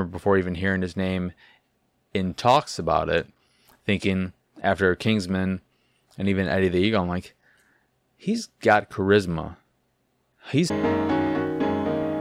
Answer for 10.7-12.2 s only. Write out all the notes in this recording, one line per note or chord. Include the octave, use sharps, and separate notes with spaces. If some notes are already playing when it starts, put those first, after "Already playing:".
Already playing: F#2 D#3 G#3 C#4
F#2 A#3 D#4
D#3 C#4 F#4
D#3 C#4 F#4
F#2 G#3 C#4
D#3 A#3 D#4